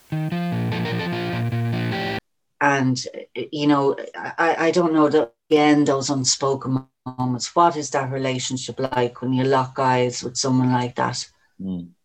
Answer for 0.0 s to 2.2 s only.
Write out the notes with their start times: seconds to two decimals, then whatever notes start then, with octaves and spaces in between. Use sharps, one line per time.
0.12 D#3
0.32 F3
0.52 A#2
0.72 F3 A4
0.85 A#4
0.92 F3
0.99 A4
1.12 A#2 F4
1.33 A#2
1.52 A#2
1.73 F3
1.92 A2 G4